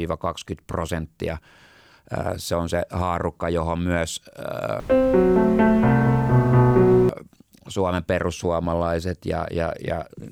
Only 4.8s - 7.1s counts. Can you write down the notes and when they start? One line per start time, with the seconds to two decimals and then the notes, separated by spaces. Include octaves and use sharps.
4.90 C4
5.14 F#3
5.36 A3
5.59 A3
5.83 C2
6.06 C2
6.29 B2
6.53 B2
6.76 F#3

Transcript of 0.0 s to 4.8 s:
prosenttia. Se on se haarukka, johon myös